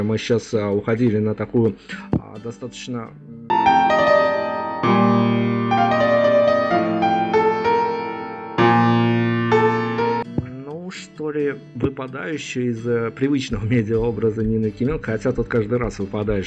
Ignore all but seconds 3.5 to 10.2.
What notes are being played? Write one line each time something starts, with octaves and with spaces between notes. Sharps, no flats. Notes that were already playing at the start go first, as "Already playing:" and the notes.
Already playing: A2 F3 A5 A#5
G5
D#5
D5
D#5
A#2 G3
G5
F5
D#5
D5
D5
D#5
A2 F3 F5
G5
A4
A#4
A#2 F3
A4
A#4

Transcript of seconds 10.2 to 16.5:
ну, что ли, выпадающую из э, привычного медиаобраза Нины Якименко, хотя тут каждый раз выпадаешь